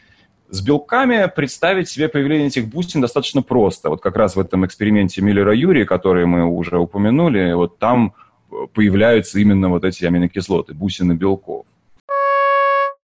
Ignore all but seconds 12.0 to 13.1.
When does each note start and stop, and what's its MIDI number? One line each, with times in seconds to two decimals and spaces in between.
12.11 12.88 73